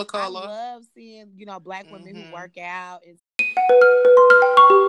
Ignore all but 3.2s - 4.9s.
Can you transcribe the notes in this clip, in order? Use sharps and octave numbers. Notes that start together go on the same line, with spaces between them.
D#7
F#5
B4
F6
B4
C6
F6
G5
C#6
G4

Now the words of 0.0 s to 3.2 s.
of color. I love seeing, you know, black women Mhm. who work out and